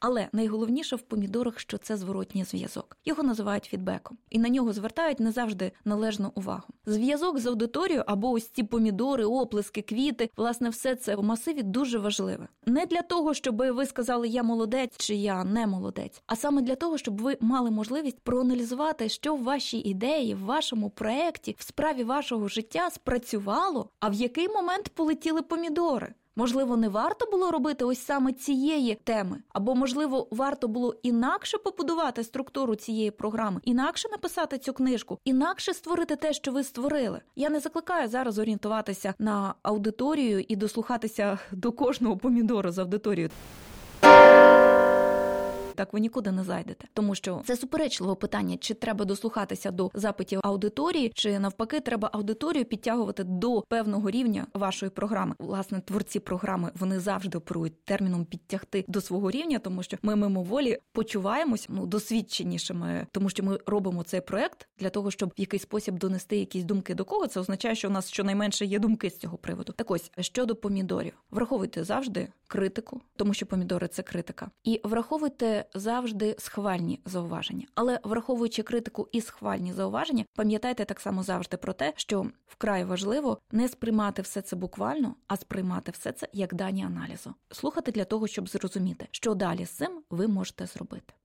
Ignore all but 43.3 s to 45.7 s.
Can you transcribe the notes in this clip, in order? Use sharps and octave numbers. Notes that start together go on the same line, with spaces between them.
G3 A#3 B3 D4 C5